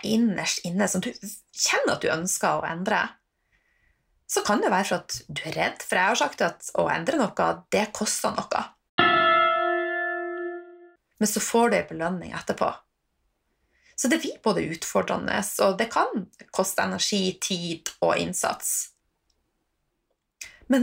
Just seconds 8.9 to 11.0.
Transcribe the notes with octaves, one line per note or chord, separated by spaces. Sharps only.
F4 E5 F5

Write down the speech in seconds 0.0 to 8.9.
innerst inne som du kjenner at du ønsker å endre, så kan det være for at du er redd. For jeg har sagt at å endre noe, det koster noe.